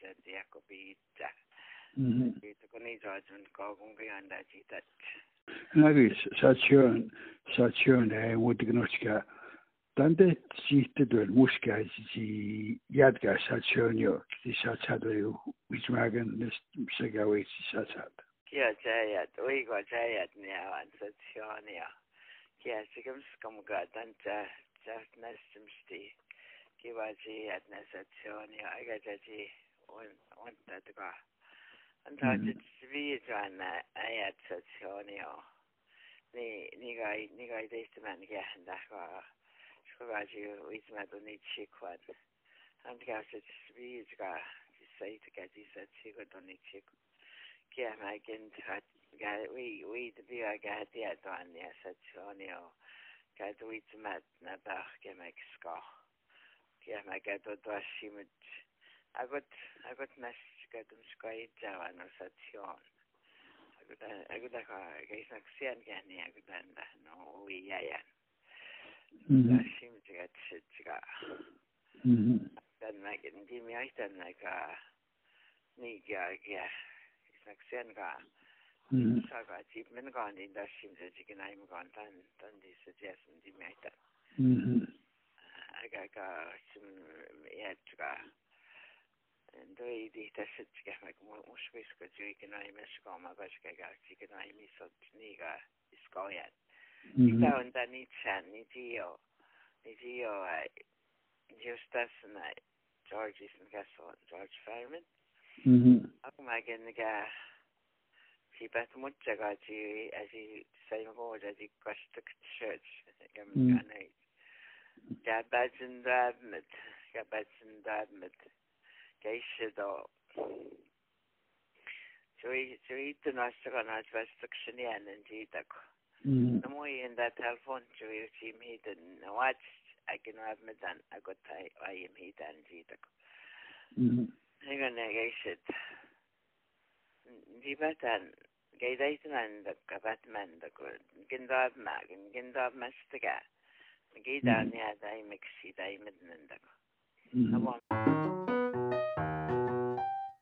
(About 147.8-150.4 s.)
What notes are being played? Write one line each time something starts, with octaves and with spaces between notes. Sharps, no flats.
A2
D#3
F#3
B3
B2
D#5
D#2
B2
B2
G5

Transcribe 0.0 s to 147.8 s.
da dia ko bita mhm bita ko ni jajun ko gungi anda jitat Nabi Saturn, Saturn ay wudignochka. Tande sihte dön muska zi yadga Saturn yo, ti satsad yo, which magan nes segawe ti satsad. Kia chayat, uigo chayat niawan Saturn yo. Kia sikam skam ga tanta just nestim sti. Kiva chayat nes Saturn yo, aga chachi un, un tatga. Ga. An ta Mhm. jit svi jan na ayat sa tsiyonia. Ni ni ga ni ga ide man ga da ga. Shko ga ji ui ma do ni chi kwan. An ga sa svi ga ji sai ta ga ji sa chi go do ni chi Kia mai gen hat ga we we de bi a ga hat ya dan ya sa tsonio ga do it mat na ba ge mai ska kia mai ga do do shimit agot agot nas ટૂંચકાઈ સાચીઓન aguda gaisak sian gani aguda na no uiyayan da sim tiga tiga dan na di mi ai dan na ka ni ga ga isak sian ga sa ga ji men ga ni da sim tiga tiga na im ga dan dan di suggest di mi ai dan aga ga sim ya tiga Då är det där så tycker jag mig måste vi ska ju inte nej men ska man bara ska ga tycker nej men så ni ga ska ja. Mhm. Då och där ni chan ni dio. Ni dio just das nej. George is in Castle, George Fireman. Mhm. Ako magen si bet mucha ga ji as i say mo as i gosta church gam Mm. ganai ga bajin dad mit ga bajin dad mit geisha do Joi joi tu na sa na restriction yan and ji da ko Mhm. na mo in that telephone joi si mi den na watch I can have me dan I got I I am he dan ji da ko Mhm. Hang on, geisha Di batan gaidaitan da ka batman da ko gindab ma gindab mastiga gida ni adai mixi dai midnan da ko Mhm. abo